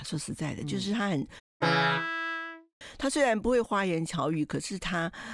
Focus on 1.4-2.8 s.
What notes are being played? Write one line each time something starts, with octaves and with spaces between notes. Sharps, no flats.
C#3 E3 E4